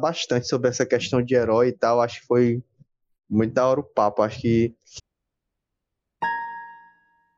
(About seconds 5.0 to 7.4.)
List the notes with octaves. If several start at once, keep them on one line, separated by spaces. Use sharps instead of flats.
A#5 G#6